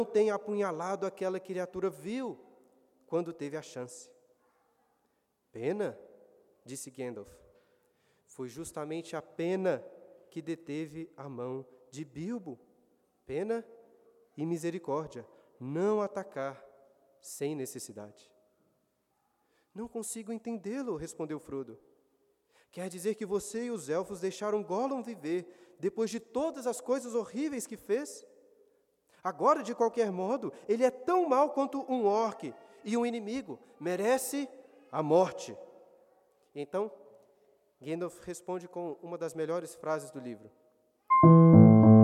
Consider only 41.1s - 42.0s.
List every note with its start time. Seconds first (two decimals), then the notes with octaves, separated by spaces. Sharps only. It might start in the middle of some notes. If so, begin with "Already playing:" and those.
Already playing: C6
41.23 E3
41.53 A2
41.83 A2